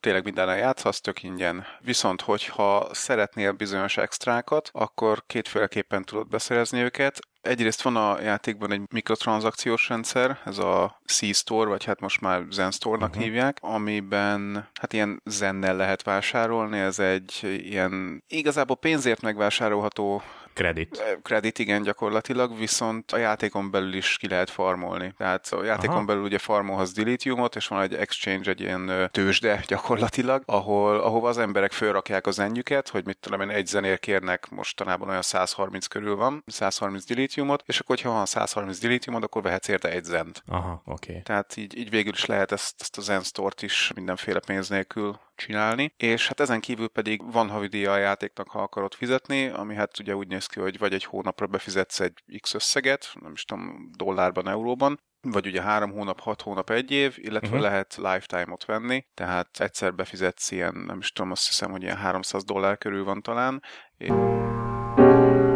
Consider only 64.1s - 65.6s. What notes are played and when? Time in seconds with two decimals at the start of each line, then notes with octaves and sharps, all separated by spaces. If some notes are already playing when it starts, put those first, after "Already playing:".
Already playing: A#2 G3 A#3
64.97 B2 G#3 C#4 G4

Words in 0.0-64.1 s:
Tényleg mindenre játszhatsz, tök ingyen. Viszont, hogyha szeretnél bizonyos extrákat, akkor kétféleképpen tudod beszerezni őket. Egyrészt van a játékban egy mikrotranszakciós rendszer, ez a C-Store, vagy hát most már Zen Store-nak uh-huh. hívják, amiben hát ilyen zennel lehet vásárolni, ez egy ilyen igazából pénzért megvásárolható Kredit. kredit, igen, gyakorlatilag, viszont a játékon belül is ki lehet farmolni. Tehát a játékon Aha. belül ugye farmolhatsz dilithiumot, és van egy exchange, egy ilyen tőzsde gyakorlatilag, ahol, ahova az emberek fölrakják az zenjüket, hogy mit tudom én, egy zenér kérnek, mostanában olyan 130 körül van, 130 dilithiumot, és akkor, hogyha van 130 dilithiumot, akkor vehetsz érte egy zent. Aha, oké. Okay. Tehát így, így végül is lehet ezt, ezt a Zen Store-t is mindenféle pénz nélkül csinálni, és hát ezen kívül pedig van havidíja a játéknak, ha akarod fizetni, ami hát ugye úgy néz ki, hogy vagy egy hónapra befizetsz egy X összeget, nem is tudom, dollárban, euróban, vagy ugye három hónap, hat hónap, egy év, illetve uh-huh. lehet lifetime-ot venni, tehát egyszer befizetsz ilyen, nem is tudom, azt hiszem, hogy ilyen 300 dollár körül van talán. És...